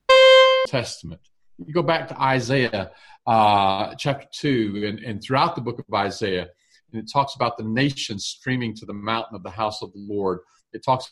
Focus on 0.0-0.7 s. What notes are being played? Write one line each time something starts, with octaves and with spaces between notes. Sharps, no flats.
C5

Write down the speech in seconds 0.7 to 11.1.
Testament, you go back to Isaiah uh, chapter 2, and, and throughout the book of Isaiah, and it talks about the nations streaming to the mountain of the house of the Lord. It talks